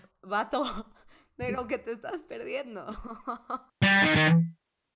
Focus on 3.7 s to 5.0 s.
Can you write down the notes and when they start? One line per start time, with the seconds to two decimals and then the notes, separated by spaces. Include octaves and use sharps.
3.82 G3
4.02 D#3
4.16 D#3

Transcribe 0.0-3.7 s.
vato, de lo que te estás perdiendo.